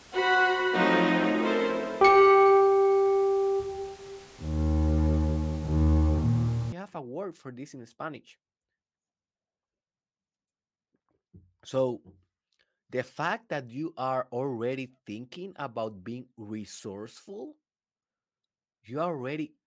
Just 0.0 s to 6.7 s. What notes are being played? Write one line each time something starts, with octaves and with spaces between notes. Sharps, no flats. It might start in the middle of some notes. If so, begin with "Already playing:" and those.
F#4 C5 F#5 B5
F3 F#3 A3 C4 D#4
C#4 E4 A4 A#4 C5
G4 C#7
D#2
D#2
A#2